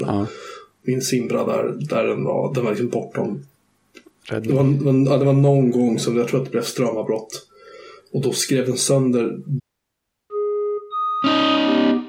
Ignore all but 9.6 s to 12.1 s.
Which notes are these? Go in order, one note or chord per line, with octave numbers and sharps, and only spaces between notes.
G#4
D#6
C#4 D#4
B3 G4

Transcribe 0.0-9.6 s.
Ja, Min Simbra där, där den var, den var liksom bortom. Det var, det var, ja, det var någon gång som jag tror att det blev strömavbrott. Och då skrev den sönder